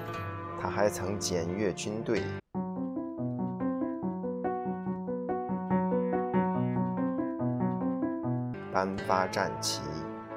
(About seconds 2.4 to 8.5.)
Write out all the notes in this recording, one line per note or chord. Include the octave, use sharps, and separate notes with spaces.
F#3
C4
E4
B2
F#3
C4
E4
F#3
B3
F#4
F#3
F#3
B3
F#4
F#3
F#3
B3
F#4
F#3
B2
F#3
C4
E4
B2
F#3
C4
E4
B2